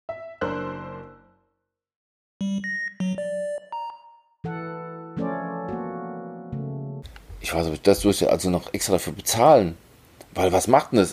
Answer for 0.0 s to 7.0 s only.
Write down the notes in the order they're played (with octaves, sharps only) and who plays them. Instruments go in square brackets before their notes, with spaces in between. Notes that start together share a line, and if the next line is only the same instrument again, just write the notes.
[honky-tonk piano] E5
F#1 D4 A#4 C5 E6 F#6
[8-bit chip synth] G3
A#6
F#3
D5
A#5
[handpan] E3 A4 F#5
F3 A3 C#4 A4 C5 D5
A#3 B3 F#4
C#3 A3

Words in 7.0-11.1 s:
Ich weiß nicht, das du ja also noch extra dafür bezahlen. Weil was macht denn das?